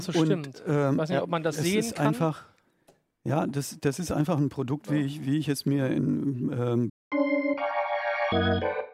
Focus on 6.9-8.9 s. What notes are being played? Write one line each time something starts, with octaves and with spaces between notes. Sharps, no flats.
C#4 D4 C6
D5 F5 G5 G#5 A#5 C#6
F#2 A#3 E4 D#5 F#5 G#6
A4 B4 C5 D5 F#5 G5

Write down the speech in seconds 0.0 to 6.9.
Achso, und, stimmt. ähm, Weiß nicht, ob man das es sehen ist kann. einfach Ja, das, das ist einfach ein Produkt, wie ich, wie ich es mir in, ähm,